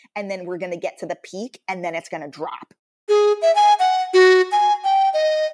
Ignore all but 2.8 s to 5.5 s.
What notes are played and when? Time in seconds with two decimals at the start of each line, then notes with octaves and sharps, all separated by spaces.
3.09 G#4
3.42 E5
3.55 G#5
3.79 F#5
4.14 F#4
4.52 G#5
4.84 G5
5.14 D#5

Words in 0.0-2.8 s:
and then we're going to get to the peak and then it's going to drop